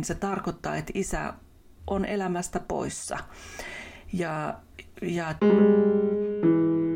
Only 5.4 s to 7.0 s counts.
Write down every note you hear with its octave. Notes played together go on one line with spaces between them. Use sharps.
G#3
G3
G#3
E3